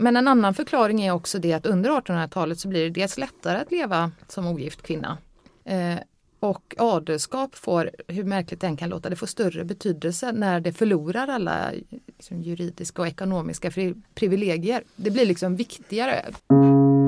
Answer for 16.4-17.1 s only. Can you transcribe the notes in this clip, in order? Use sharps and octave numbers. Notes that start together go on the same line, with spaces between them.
C#3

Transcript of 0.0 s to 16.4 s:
Men en annan förklaring är också det att under 1800-talet så blir det dels lättare att leva som ogift kvinna. Eh, och adelskap får, hur märkligt det än kan låta, det får större betydelse när det förlorar alla liksom, juridiska och ekonomiska privilegier. Det blir liksom viktigare.